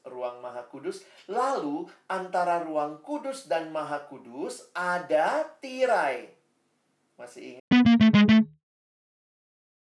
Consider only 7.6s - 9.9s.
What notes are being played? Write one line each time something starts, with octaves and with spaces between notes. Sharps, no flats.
B3
A#3
A3
G#3
A3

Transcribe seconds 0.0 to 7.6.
ruang maha kudus. Lalu antara ruang kudus dan maha kudus ada tirai. Masih